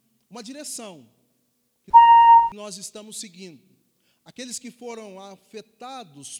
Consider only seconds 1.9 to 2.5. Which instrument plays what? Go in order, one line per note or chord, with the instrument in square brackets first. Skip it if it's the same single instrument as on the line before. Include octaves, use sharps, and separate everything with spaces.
[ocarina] A#5